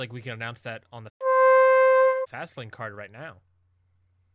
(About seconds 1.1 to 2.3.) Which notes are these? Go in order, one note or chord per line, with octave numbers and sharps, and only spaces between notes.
C5